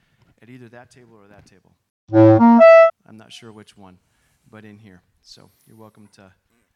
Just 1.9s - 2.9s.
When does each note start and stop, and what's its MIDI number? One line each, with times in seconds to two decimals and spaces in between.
2.11 2.33 45
2.38 2.54 58
2.59 2.85 76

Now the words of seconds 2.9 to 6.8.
I'm not sure which one, but in here. So you're welcome to